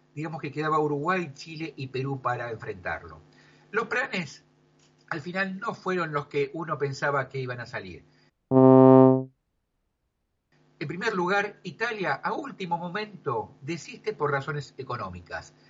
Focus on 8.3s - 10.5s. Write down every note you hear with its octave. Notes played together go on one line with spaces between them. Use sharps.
C3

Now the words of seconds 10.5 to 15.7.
En primer lugar, Italia a último momento desiste por razones económicas.